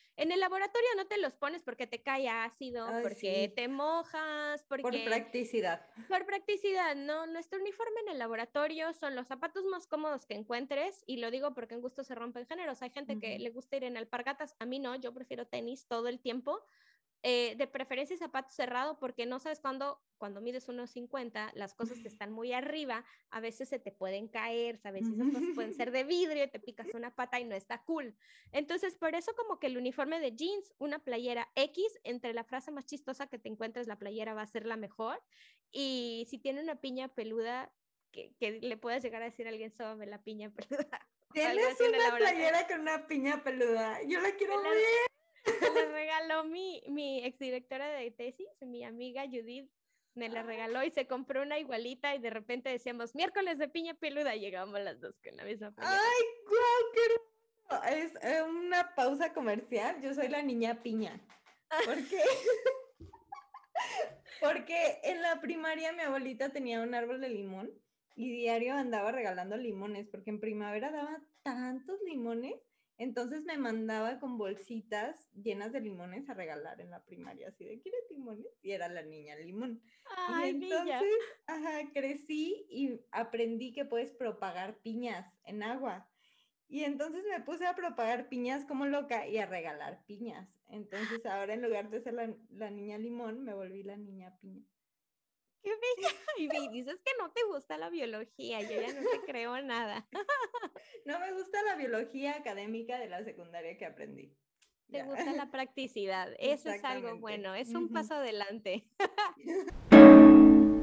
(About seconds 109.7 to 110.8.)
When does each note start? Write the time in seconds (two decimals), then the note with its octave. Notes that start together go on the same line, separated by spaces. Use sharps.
109.92 A3 C#4 D#4 A4 C#5